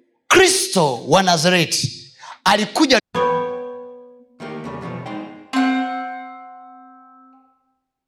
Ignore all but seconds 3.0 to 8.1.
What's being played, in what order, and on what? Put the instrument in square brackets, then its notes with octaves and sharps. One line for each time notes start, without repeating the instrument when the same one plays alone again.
[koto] B3 C#5 G5
[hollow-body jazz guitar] D#3 A3 A#3 G4
E2 C#3 G3
F#2 B2 D#3 F3 A3
G#3 D#4 G#4 C5 G5
[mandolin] C4 F#5